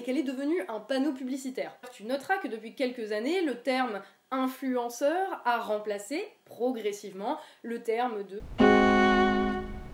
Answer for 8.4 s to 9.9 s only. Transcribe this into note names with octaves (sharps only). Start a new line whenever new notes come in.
G#3 C4 F#4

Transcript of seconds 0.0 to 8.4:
qu'elle est devenue un panneau publicitaire. Tu noteras que depuis quelques années, le terme influenceur a remplacé progressivement le terme de